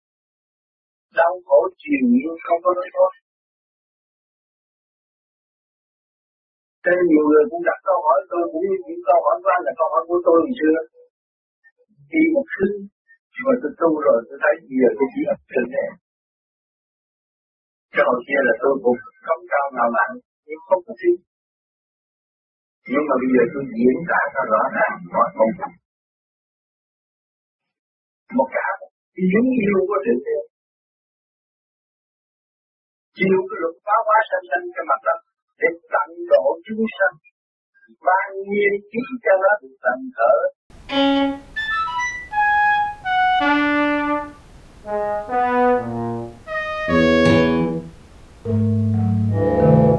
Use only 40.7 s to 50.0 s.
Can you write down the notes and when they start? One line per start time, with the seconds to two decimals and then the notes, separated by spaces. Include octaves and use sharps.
40.89 C#4
41.56 A6
41.71 E6
41.87 B5
41.98 B6
42.32 G#5
43.05 F#5
43.40 D4
44.85 G#3
45.29 B3
45.77 A#2
46.48 D#5
46.89 E2 C#5
47.25 E3
48.45 G#2 A3 A#4
48.94 F#3
49.29 D2 G2 E3 D#5
49.60 C3 D#3 A3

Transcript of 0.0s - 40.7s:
đau khổ chiều nhưng không có lối thoát Thế nhiều người cũng đặt câu hỏi tôi cũng như những câu hỏi của anh là câu hỏi của tôi hồi xưa. Khi một thứ, mà tôi tu rồi tôi thấy giờ tôi chỉ ấp trên này. Cái hồi kia là tôi cũng không cao nào mạnh nhưng không có gì. Nhưng mà bây giờ tôi diễn tả cho rõ ràng mọi công việc. Một cả tiếng yêu của Thượng Đế chiều cái luật phá hóa sanh sanh cái mặt đất để tận độ chúng sanh. Ban nhiên trí cho nó được tận thở